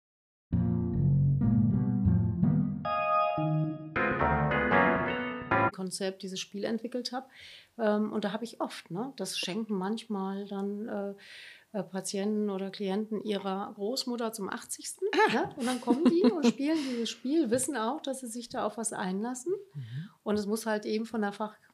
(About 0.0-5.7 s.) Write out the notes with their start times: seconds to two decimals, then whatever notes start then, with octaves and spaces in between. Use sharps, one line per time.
0.53 F2 A#2
0.93 F#1
1.41 G1 A#2 G#3 A#3
1.70 B2 G3
2.05 F2 A2 F3
2.43 D#3 G3 A#3 B3
2.85 D#5 F5 G#5 D#6
3.37 D#3 D#4
3.96 G#3 B3 C4 F4 F#4 A#4
4.19 D2 D#3 A3 C4
4.51 G#3 B3 F4 G#4
4.71 F#2 F#3 A#3 B3 C#4 F4
5.06 B3 A4 A#5
5.51 A2 E3 G3 C4 C#4 F4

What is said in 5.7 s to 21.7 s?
Konzept dieses Spiel entwickelt habe. Ähm, und da habe ich oft, ne, das schenken manchmal dann äh, Patienten oder Klienten ihrer Großmutter zum 80. Ah. Ne? Und dann kommen die und spielen dieses Spiel, wissen auch, dass sie sich da auf was einlassen. Mhm. Und es muss halt eben von der Fach